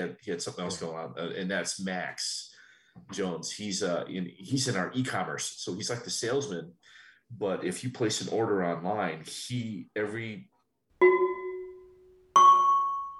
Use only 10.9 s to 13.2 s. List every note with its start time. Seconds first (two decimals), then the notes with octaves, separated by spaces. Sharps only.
11.02 F#4
12.36 C#6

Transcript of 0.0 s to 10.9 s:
had he had something else going on, uh, and that's Max Jones. He's uh in he's in our e-commerce, so he's like the salesman. But if you place an order online, he every